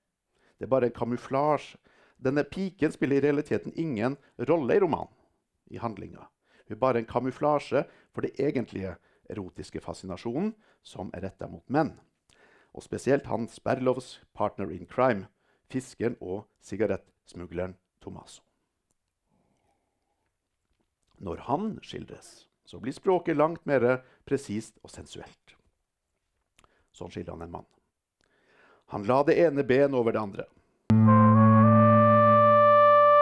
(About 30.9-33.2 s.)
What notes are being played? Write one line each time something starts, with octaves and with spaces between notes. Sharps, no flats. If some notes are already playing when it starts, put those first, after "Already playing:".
Already playing: A2
C5
C#5
D5